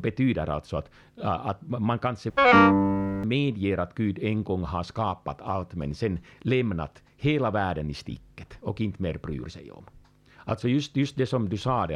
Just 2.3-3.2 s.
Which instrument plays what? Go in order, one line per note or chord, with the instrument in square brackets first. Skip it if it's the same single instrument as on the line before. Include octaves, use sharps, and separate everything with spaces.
[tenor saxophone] C#4
B3
[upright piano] G2 [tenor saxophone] A#3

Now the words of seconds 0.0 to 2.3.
betyder alltså att, att man kanske